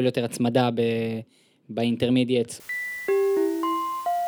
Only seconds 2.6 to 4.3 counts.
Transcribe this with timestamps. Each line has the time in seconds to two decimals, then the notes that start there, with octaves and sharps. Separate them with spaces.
2.69 B6
3.08 G4
3.37 E4
3.63 C6
4.06 F5